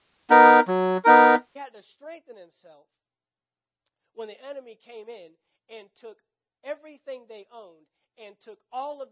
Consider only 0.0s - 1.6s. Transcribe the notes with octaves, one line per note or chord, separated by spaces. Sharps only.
B3 D#4 A#4
F#3
B3 D#4 A#4